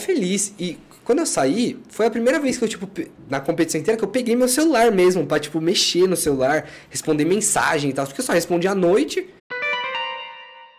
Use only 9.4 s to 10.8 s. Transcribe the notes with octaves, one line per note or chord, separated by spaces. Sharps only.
B4
D5
B5
C5
A#5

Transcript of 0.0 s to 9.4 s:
feliz. E quando eu saí, foi a primeira vez que eu, tipo, na competição inteira, que eu peguei meu celular mesmo, pra, tipo, mexer no celular, responder mensagem e tal. Porque eu só respondia à noite,